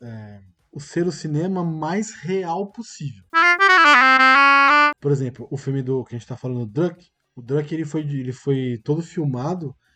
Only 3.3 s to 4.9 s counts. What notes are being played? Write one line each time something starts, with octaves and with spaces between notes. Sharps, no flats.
E4
F4
G4
F#4
E4
D4
B3
C4
C4
C#4
D4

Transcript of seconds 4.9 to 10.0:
Por exemplo, o filme do que a gente tá falando, Druck. O Druck ele foi, ele foi todo filmado